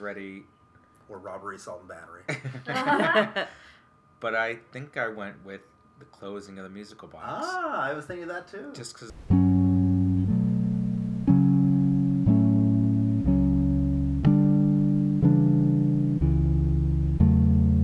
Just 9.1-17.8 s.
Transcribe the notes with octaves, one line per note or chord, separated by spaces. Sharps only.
G2 F#3 C#4
B2 F#3 A3
C#3 F#3 C#4
A2 F#3 A3 C#4
C#2 C#3 F#3 C#4
D2 D3 G3 D4
C#3 E3 G3 D4
C#2 C#3 E3
E2 C#3 F#3 A3